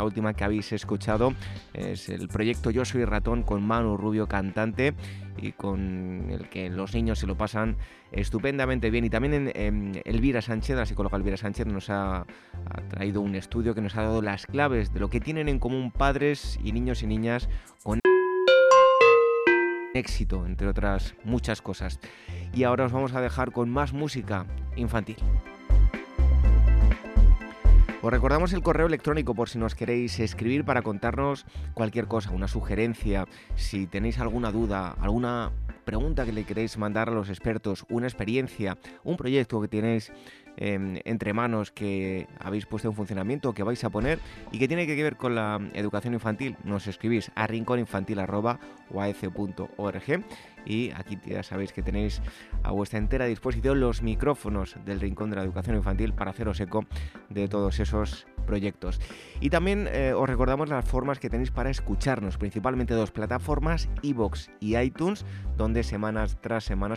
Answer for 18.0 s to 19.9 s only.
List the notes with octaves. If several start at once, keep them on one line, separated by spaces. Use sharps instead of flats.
F#4
C5
C6
A#4
F4